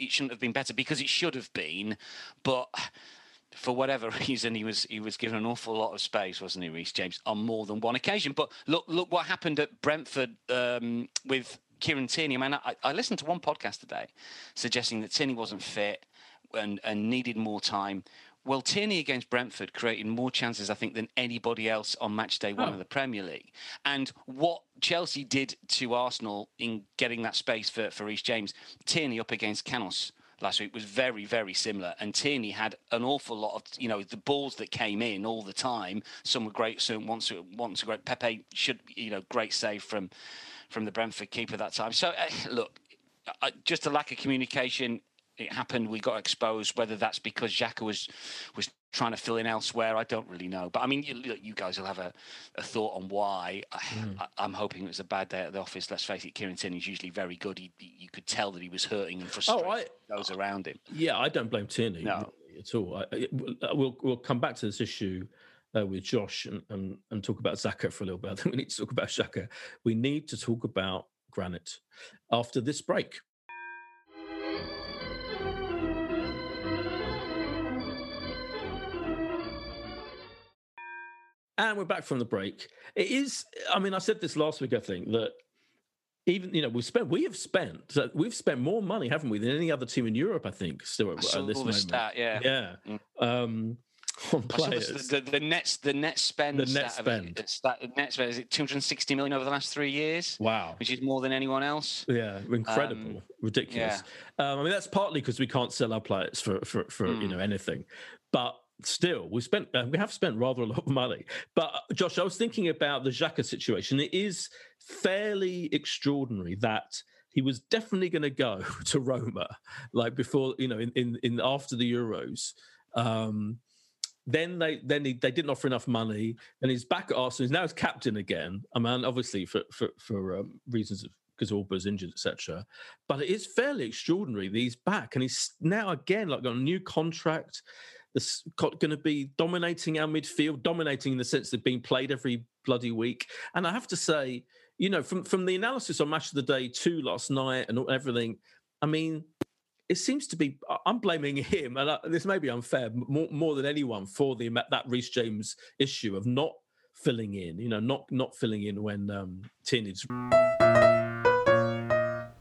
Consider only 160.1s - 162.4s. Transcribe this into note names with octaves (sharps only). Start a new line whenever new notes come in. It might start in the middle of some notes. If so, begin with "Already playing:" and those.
Already playing: B2
E5
A#2 E5
D#5
E5
B4
A#2 C#5
D#5